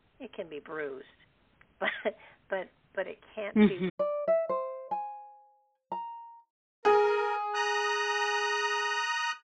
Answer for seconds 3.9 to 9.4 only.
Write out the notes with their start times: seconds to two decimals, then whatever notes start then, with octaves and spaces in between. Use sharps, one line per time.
3.99 D5
4.28 E5
4.49 C5
4.91 G#5
5.92 A#5
6.85 G#4 A#4
7.54 A#5 D#6 F#6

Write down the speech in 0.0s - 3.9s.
It can be bruised, but but but it can't be Mhm.